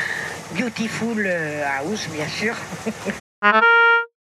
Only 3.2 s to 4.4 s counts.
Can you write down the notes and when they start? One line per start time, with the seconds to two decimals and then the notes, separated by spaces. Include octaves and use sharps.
3.43 G#3
3.52 A3
3.61 A#4